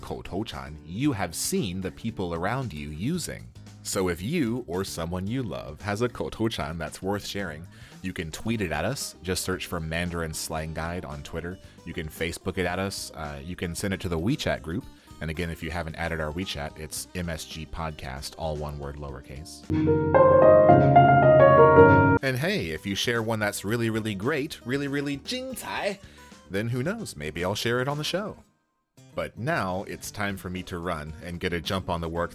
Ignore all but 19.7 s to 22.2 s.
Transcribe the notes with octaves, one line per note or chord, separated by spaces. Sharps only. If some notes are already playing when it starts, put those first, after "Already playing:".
Already playing: F#1 F2 D#3
A#4
C5
C#5
D#5
F1 F2 C#3 F5
F5
F5
D#5
C#5
A#4
G#1 F#2 C#3 A#4